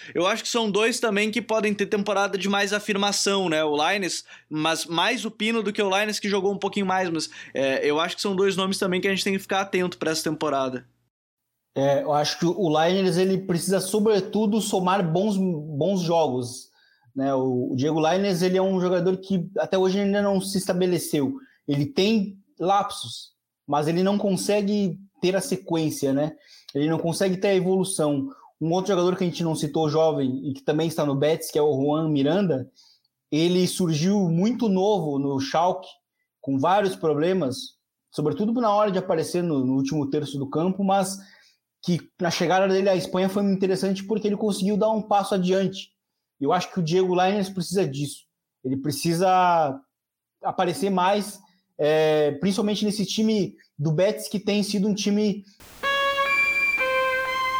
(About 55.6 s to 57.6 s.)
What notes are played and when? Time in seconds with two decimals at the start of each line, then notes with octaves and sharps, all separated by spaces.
55.83 C#5
56.29 D7
56.77 C5
57.28 C6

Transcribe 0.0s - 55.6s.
Eu acho que são dois também que podem ter temporada de mais afirmação, né, o Laines, mas mais o Pino do que o Laines que jogou um pouquinho mais, mas é, eu acho que são dois nomes também que a gente tem que ficar atento para essa temporada. É, eu acho que o Liners ele precisa sobretudo somar bons, bons jogos né? O, Diego Lainez ele é um jogador que até hoje ainda não se estabeleceu. Ele tem lapsos, mas ele não consegue ter a sequência, né? Ele não consegue ter a evolução. Um outro jogador que a gente não citou jovem e que também está no Betis, que é o Juan Miranda, ele surgiu muito novo no Schalke, com vários problemas, sobretudo na hora de aparecer no, no último terço do campo, mas que na chegada dele à Espanha foi muito interessante porque ele conseguiu dar um passo adiante. Eu acho que o Diego Lainez precisa disso. Ele precisa aparecer mais, é, principalmente nesse time do Betis, que tem sido um time